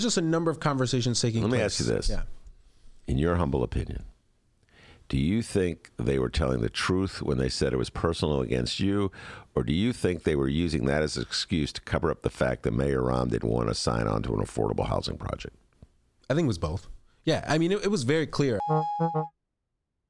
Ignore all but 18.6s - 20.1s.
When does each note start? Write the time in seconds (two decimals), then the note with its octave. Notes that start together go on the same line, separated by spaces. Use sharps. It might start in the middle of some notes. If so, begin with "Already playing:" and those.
Already playing: G#5
18.69 D#3
19.00 E3
19.15 D#3